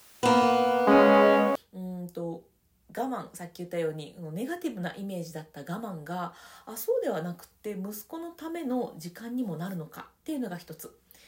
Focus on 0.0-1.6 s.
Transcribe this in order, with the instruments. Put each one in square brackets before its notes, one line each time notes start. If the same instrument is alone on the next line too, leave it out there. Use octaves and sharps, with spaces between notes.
[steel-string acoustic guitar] A#3 B3
[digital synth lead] G#3 [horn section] C#4